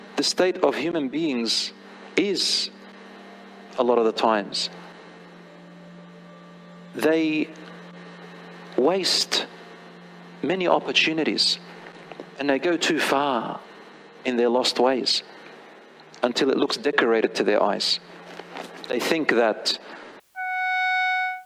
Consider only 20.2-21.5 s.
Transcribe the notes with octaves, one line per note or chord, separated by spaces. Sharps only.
F#5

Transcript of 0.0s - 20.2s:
the state of human beings is a lot of the times. They waste many opportunities and they go too far in their lost ways until it looks decorated to their eyes. They think that